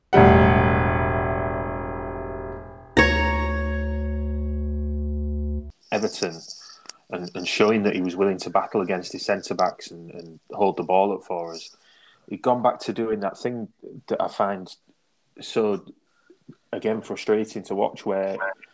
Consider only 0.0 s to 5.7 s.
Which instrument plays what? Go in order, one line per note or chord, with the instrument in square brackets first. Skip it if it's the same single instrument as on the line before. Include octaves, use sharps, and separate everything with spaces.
[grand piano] E1 A2 G3 F#5
[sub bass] D2 [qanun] C#5 A#5